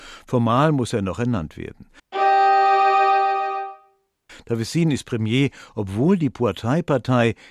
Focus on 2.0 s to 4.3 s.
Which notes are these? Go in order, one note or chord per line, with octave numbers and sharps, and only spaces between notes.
G4 D#5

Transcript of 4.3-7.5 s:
Tavisin ist Premier, obwohl die Puatai-Partei,